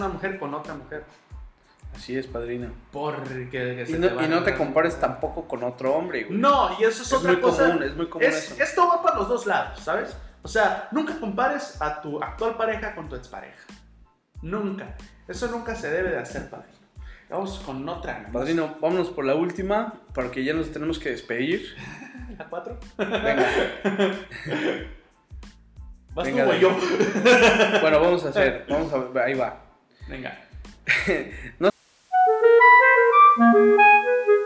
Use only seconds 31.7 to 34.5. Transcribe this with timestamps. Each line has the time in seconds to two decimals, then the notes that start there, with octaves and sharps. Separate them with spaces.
32.13 F#5
32.27 A4
32.43 A#4
32.60 B5
32.82 C5
32.97 A#4
33.13 D6
33.39 A#3
33.54 G#4
33.78 G#5
34.04 B4
34.27 G#4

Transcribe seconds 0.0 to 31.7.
una mujer con otra mujer. Así es, padrino. Porque que Y no, y no te compares tampoco con otro hombre, güey. No, y eso es, Es otra muy cosa. común, es muy común Es- eso. Esto va para los dos lados, ¿sabes? O sea, nunca compares a tu actual pareja con tu expareja. Nunca. Eso nunca se debe de hacer, padrino. Vamos con otra. ¿no? Padrino, vámonos por la última, porque ya nos tenemos que despedir. ¿La cuatro? Venga. ¿Vas Venga, tú o dale. yo? Bueno, vamos a hacer, vamos a ver, ahí va. Venga. No